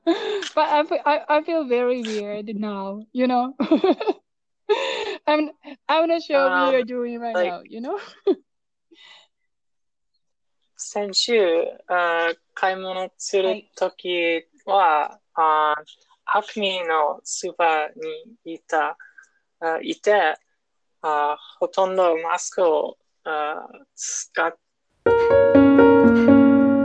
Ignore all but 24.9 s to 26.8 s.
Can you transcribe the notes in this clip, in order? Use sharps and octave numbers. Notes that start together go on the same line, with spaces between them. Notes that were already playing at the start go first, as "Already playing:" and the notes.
A#4
C#5
C#4
A#4
A#3
C#4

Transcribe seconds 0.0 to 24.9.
I, I, I feel very weird now, you know? I'm, I'm not sure what you're Um, doing right like- now, you know? 先週、あー買い物するときは、あーアクミのスーパーにいた、あいて、あーほとんどマスクをあー使って